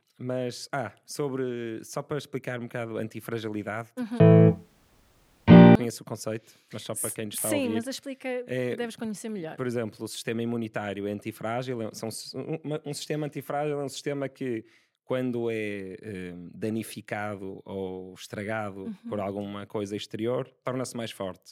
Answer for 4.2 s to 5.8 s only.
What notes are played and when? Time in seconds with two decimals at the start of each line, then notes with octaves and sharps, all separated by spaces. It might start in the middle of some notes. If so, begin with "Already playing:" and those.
Already playing: A2 E3 A3
5.48 A#2 F3 A#3 D4 G4